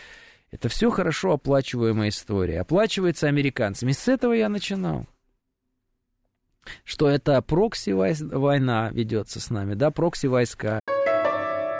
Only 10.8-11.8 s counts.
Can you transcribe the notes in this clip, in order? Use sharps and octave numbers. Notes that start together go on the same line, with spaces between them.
C#5
E5
D5